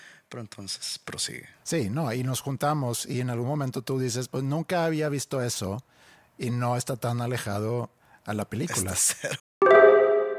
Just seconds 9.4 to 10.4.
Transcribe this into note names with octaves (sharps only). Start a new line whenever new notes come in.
G4 G#4 C5 E5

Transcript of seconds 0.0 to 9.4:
pero entonces prosigue Sí, no, y nos juntamos y en algún momento tú dices, pues nunca había visto eso y no está tan alejado a la película. Está cero